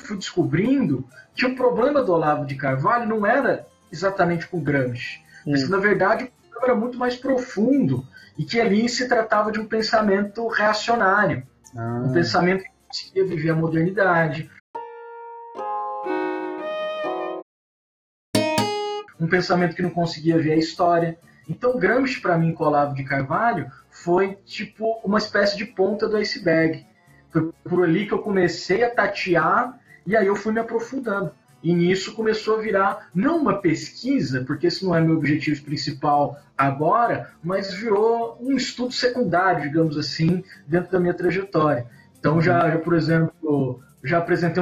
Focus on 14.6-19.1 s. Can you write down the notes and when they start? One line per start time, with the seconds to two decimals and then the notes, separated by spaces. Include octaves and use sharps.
14.75 A#4 A5 A#5
15.55 G#4 C5 F5
16.05 D#4 F#4
16.60 D#5
17.04 E3 F#3 C6
18.35 D#4
18.58 G#4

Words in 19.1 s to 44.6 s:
um pensamento que não conseguia ver a história. Então Gramsci para mim com Olavo de Carvalho foi tipo uma espécie de ponta do iceberg. Foi por ali que eu comecei a tatear e aí eu fui me aprofundando. E nisso começou a virar, não uma pesquisa, porque esse não é meu objetivo principal agora, mas virou um estudo secundário, digamos assim, dentro da minha trajetória. Então, já, já por exemplo, já apresentei